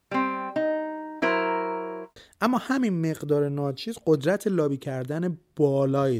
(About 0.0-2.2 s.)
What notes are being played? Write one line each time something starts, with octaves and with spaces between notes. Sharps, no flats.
G3 C4
D#4
F#3 E4 A#4 C5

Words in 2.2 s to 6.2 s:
اما همین مقدار ناچیز قدرت لابی کردن بالایی